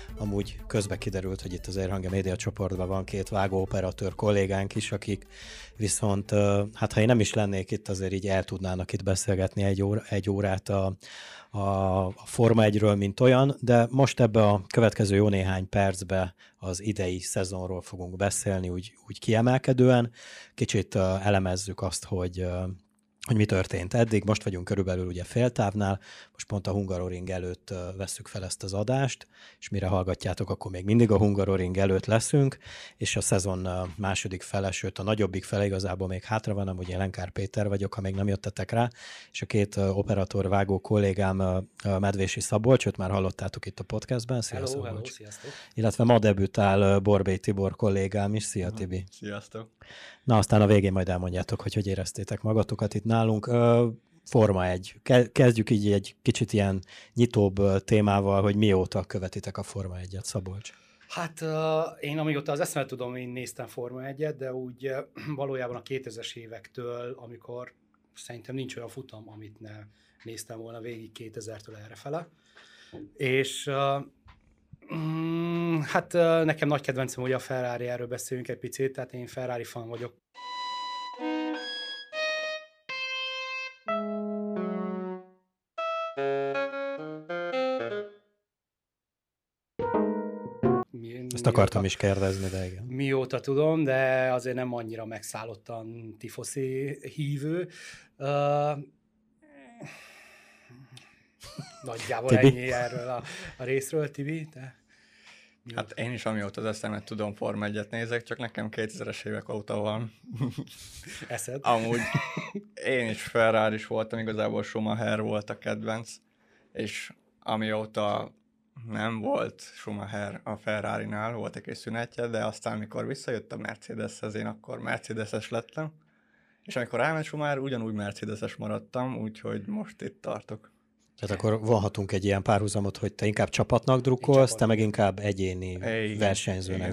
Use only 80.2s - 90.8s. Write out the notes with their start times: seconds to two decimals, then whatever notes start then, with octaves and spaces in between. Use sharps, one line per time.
80.40 B5
81.17 B3 D#4
81.57 G#6
82.14 D#5
82.90 C5
83.88 G#3 E5
84.56 F#3
85.78 E5
86.17 C#3
86.54 C#4
86.72 C#4
86.98 D#3
87.29 F3
87.53 C4
87.79 A#2
87.90 G#3
89.79 A#4 B4
89.94 G#3 A3 D#4
90.63 C3 A#3 F4 F#4